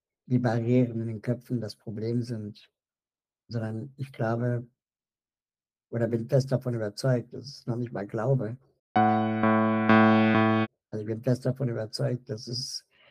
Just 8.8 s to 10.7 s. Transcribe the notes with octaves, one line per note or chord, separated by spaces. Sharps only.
A2 F#5
A2
A2
A2